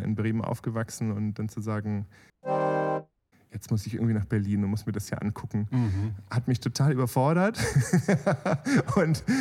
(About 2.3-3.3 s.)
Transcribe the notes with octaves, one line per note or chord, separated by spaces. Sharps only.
D#3 G3 C4 C5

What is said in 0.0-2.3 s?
in Bremen aufgewachsen und dann zu sagen,